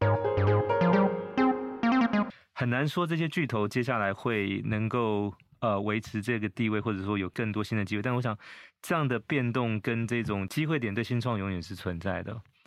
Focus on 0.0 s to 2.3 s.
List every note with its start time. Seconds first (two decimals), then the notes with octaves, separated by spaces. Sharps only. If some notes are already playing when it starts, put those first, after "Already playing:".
0.01 G#2 A#4 C#5
0.24 G#4 C5
0.37 G2
0.47 G#2 G#4 C5
0.69 A#4 C#5
0.81 F3
0.88 A#4
0.92 G3 G#4 C5
1.38 C4 G#4 C5
1.83 A#3
1.92 C4
2.01 A#3
2.13 G#3